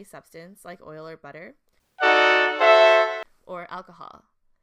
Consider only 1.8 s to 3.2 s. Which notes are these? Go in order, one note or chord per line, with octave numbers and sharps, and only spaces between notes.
D#4 F#4 A4 D5 F#5
F#4 A4 C5 E5